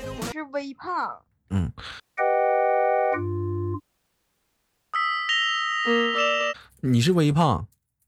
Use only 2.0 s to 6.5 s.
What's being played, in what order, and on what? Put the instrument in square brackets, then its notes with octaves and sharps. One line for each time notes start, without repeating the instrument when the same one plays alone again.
[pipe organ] G4 B4 D#5 F#5 G5
G2 F4
[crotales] D#6 E6 B6
A#6 F7 G7
[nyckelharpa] A#3
[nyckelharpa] D5 [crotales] E6 E7 F7